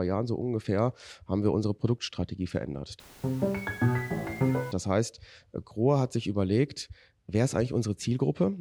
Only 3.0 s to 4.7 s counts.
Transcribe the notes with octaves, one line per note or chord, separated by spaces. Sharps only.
C3
G3
C#7
G#6
B2
B6
A1
C7
C3
B4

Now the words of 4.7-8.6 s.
Das heißt, äh, Grohe hat sich überlegt, wer ist eigentlich unsere Zielgruppe?